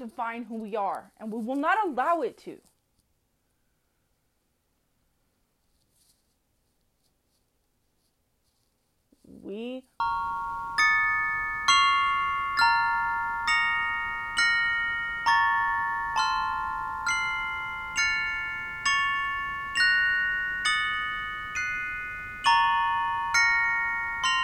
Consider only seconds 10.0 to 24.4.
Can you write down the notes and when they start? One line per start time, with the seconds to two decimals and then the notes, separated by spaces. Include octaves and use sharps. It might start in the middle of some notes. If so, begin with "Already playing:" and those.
Already playing: A#5 C#6 F6
10.78 D#6 A6 C#7
11.68 C#6 F6 C7 F7
12.57 A#5 F6 A6
13.47 D#6 A#6 C#7 F7
14.37 F6 A#6 C#7 F#7
15.26 A#5 C#6 A6
16.16 A5 C6 F6
17.07 F6 C7 F#7
17.96 F6 A6 C#7 F7
18.86 C#6 A6 C#7 F7
19.75 F#6 A#6 F7
20.65 D#6 A6 C#7 F#7
21.55 F#6 C7 D#7
22.44 A#5 C#6 A6 D#7 F#7
23.34 F6 A#6 C#7
24.24 C6 F6 A#6 F7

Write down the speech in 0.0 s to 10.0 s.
define who we are, and we will not allow it to. We